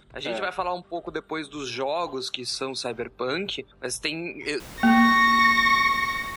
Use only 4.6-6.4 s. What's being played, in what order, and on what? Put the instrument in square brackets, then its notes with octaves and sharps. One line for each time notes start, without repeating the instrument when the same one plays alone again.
[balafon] A#3 [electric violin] C#6 A#6